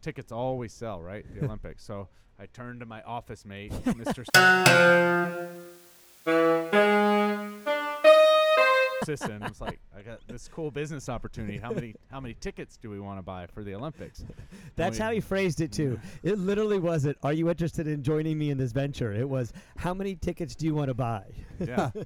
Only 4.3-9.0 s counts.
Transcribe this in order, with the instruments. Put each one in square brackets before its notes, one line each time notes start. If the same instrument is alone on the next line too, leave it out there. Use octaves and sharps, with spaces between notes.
[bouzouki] F#3
F3
[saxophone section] E3
G#3
D4
D#5
C5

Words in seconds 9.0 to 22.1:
Sisson. and was like, I got this cool business opportunity. How many how many tickets do we want to buy for the Olympics? That's we- how he phrased it too. It literally wasn't, "Are you interested in joining me in this venture?" It was, "How many tickets do you want to buy?" yeah.